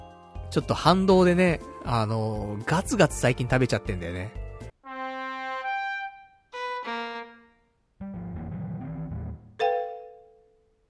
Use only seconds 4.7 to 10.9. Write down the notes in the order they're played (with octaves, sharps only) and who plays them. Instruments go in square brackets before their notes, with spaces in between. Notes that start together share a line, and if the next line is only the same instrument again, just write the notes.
[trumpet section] C4
G5
[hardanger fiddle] B4
A#3
[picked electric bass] G3
G#1 F3
F#1 F2 E3 A#3
A#2 D#3 E3 F#3
D#3 E3 A#3 C4
D#2 A2 G3 A#3
[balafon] A4 B4 F5 G5